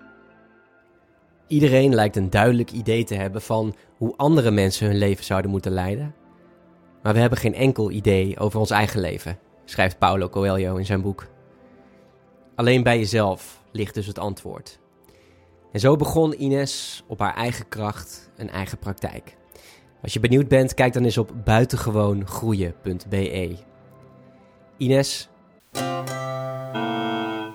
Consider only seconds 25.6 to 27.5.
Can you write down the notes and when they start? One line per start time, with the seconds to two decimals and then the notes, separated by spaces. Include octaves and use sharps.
25.75 C3 C4 F4 G4
26.07 G4 E5
26.74 A2 A#3